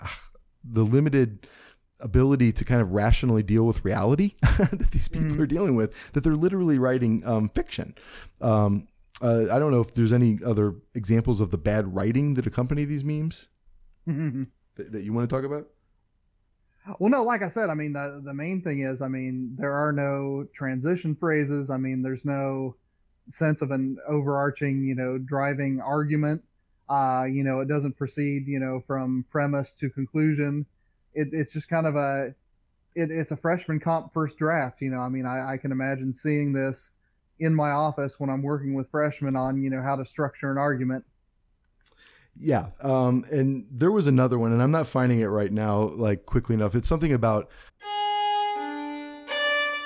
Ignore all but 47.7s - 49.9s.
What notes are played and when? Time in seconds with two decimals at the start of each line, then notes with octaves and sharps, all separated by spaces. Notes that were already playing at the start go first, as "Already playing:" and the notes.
47.82 G#4
48.58 D4
49.28 D5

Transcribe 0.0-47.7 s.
the limited ability to kind of rationally deal with reality that these people are dealing with that they're literally writing um, fiction um, uh, i don't know if there's any other examples of the bad writing that accompany these memes that, that you want to talk about Well, no, like I said, I mean, the, the main thing is, I mean, there are no transition phrases. I mean, there's no sense of an overarching, you know, driving argument. Uh, you know, it doesn't proceed, you know, from premise to conclusion. It, it's just kind of a, it, it's a freshman comp first draft. You know, I mean, I, I can imagine seeing this in my office when I'm working with freshmen on, you know, how to structure an argument. Yeah. Um, and there was another one, and I'm not finding it right now, like quickly enough. It's something about